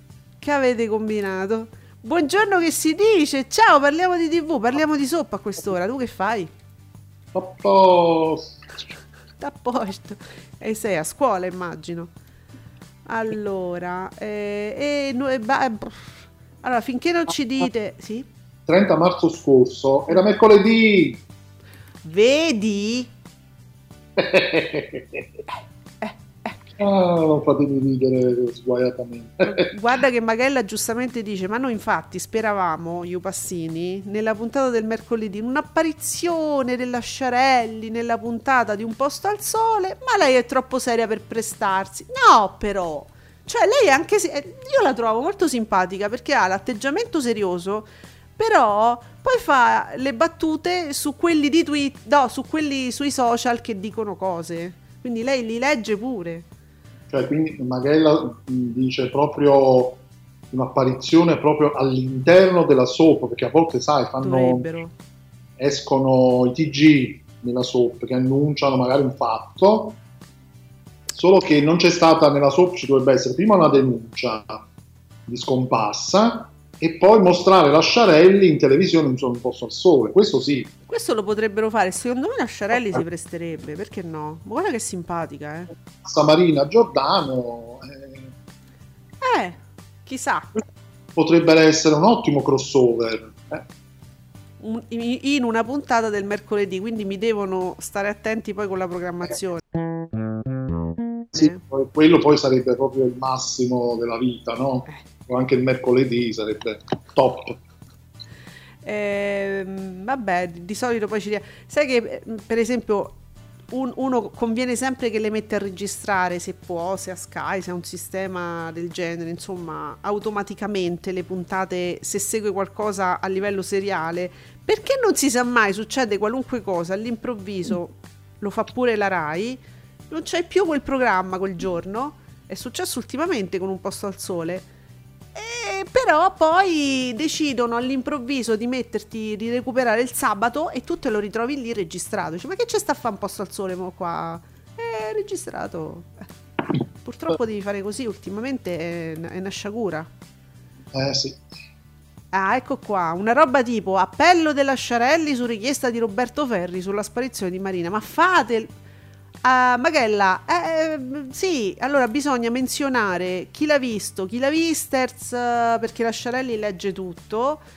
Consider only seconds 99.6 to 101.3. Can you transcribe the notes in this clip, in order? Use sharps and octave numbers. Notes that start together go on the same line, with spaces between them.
E3
A2
C3
E2
A#3